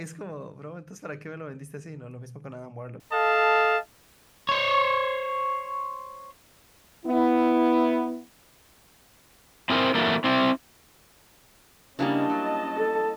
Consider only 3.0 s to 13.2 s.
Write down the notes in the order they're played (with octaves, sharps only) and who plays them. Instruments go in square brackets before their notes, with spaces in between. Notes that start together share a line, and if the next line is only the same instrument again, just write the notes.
[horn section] A4 D#5 F5 A5
[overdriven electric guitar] C5 C#5
[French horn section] B3 E4
[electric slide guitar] C4 E4 G#4 A#4 C5
E3 F#3 A3 A#3
C4 E4
[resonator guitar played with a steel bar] C#3 D4 [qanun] G3 A#3 E4 [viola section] C#4 D#5 A5
[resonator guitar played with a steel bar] F#3
[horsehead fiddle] A4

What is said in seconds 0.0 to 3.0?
Y es como, bro, entonces ¿para qué me lo vendiste así? No, lo mismo con Adam Warlock.